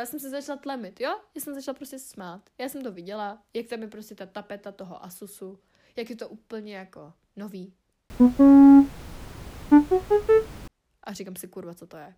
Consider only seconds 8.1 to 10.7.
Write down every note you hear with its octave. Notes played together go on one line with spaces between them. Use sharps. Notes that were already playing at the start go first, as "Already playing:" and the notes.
B3
C#4
D4
F#4
G#4
A4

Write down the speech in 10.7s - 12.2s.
a říkám si, kurva, co to je.